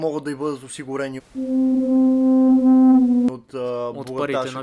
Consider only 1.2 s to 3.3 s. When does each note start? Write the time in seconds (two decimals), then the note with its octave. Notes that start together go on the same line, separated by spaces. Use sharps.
1.36 C4
1.75 C4
2.51 C4
2.89 B3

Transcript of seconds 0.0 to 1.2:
могат да й бъдат осигурени